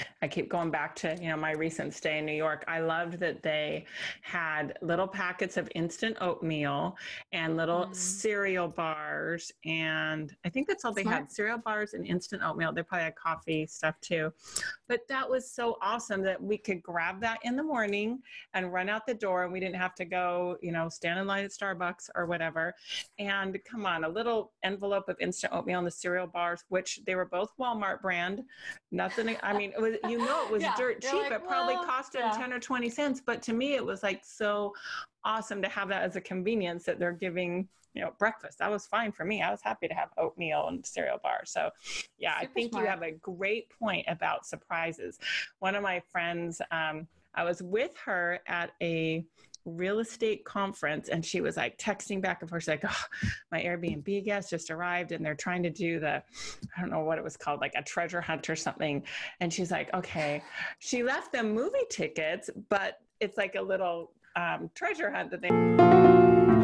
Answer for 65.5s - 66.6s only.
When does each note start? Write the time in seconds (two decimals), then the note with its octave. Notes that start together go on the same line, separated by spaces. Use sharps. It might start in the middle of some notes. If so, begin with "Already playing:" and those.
Already playing: A#2 F3 G#4 A4
65.79 A#2 F3 F4
65.91 F#4
66.04 F4
66.48 A2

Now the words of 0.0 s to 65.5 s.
I keep going back to, you know, my recent stay in New York. I loved that they had little packets of instant oatmeal and little Mhm. cereal bars. And I think that's all they had cereal bars and instant oatmeal. They probably had coffee stuff too. But that was so awesome that we could grab that in the morning and run out the door and we didn't have to go, you know, stand in line at Starbucks or whatever. And come on, a little envelope of instant oatmeal and the cereal bars, which they were both Walmart brand. Nothing, I mean, it was, you know, it was Yeah, dirt you're cheap. like, it probably well, cost them yeah. 10 or 20 cents. But to me, it was like so awesome to have that as a convenience that they're giving, you know, breakfast. That was fine for me. I was happy to have oatmeal and cereal bar. So, yeah, I think smart. you have a great point about surprises. One of my friends, um, I was with her at a real estate conference and she was like texting back and forth. She's like, oh, my Airbnb guest just arrived and they're trying to do the, I don't know what it was called, like a treasure hunt or something. And she's like, okay. She left them movie tickets, but it's like a little um, treasure hunt that they